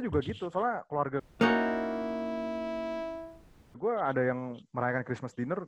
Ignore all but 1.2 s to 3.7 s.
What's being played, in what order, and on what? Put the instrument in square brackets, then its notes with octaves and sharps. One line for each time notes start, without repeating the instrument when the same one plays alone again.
[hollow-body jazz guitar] A#3 [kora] C#4 D#4 F#4 [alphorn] E4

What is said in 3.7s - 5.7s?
gue ada yang merayakan Christmas dinner.